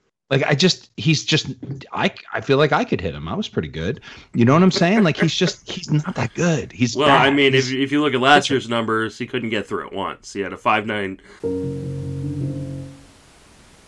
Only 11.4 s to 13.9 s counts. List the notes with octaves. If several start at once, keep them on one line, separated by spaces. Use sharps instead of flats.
F#2 A#4
F#1
F#1
F#1
D3
F#1